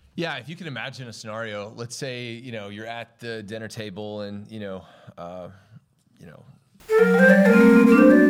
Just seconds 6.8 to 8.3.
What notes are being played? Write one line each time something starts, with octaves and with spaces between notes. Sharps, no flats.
A4
F#3 A#4
G3 C5
G3 D5
A3 A#4
C4
A#3
C4
A#4
D4
C5
F#4 D5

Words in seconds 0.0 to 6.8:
Yeah, if you can imagine a scenario, let's say you know you're at the dinner table and you know, uh, you know,